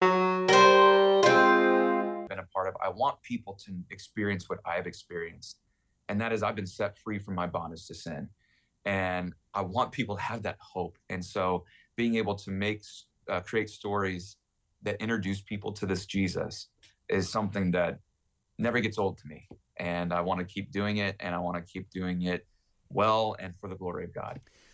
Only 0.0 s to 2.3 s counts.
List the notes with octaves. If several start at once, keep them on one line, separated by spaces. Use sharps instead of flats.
F#3
G3 A#4 C5
G#3 C4 F4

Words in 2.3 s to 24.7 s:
been a part of, I want people to experience what I've experienced, and that is I've been set free from my bondage to sin, and I want people to have that hope. And so being able to make uh, create stories that introduce people to this Jesus is something that never gets old to me. And I want to keep doing it and I want to keep doing it well and for the glory of God.